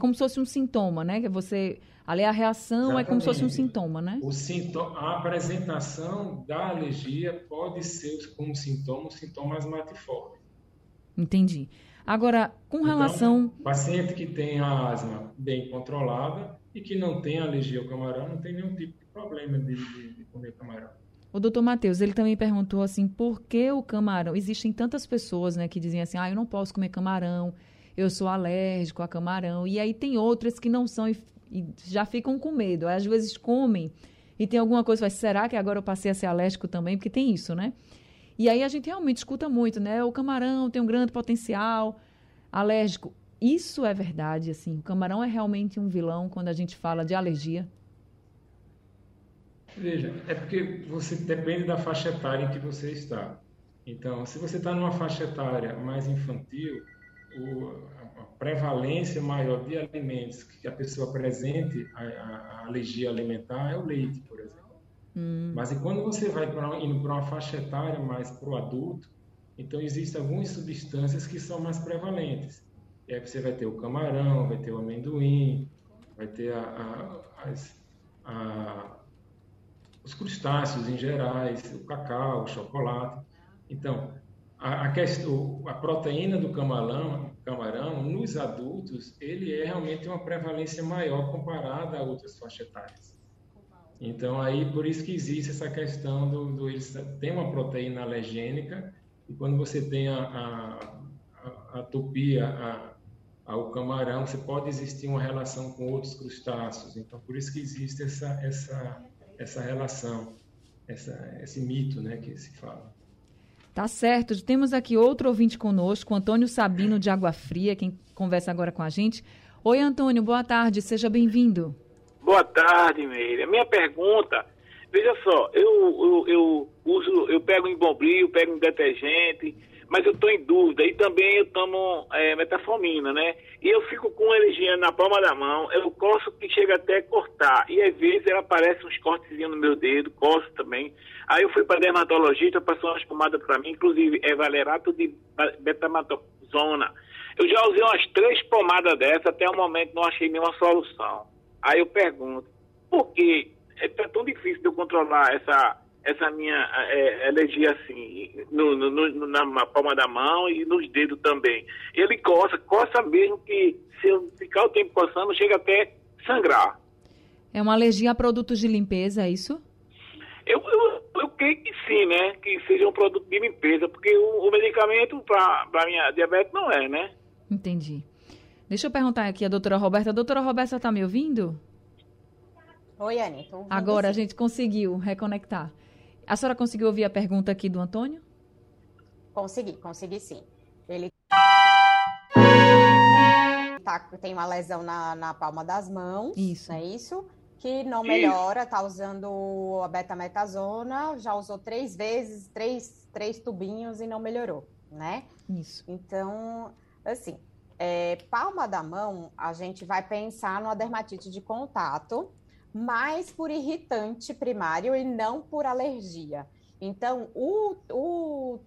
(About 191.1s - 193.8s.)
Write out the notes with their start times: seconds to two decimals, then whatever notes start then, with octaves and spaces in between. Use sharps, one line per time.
191.32 G5 B5 D6 E6
192.36 A#2 G#3 C4 B4 C#5 A#5
193.14 C#4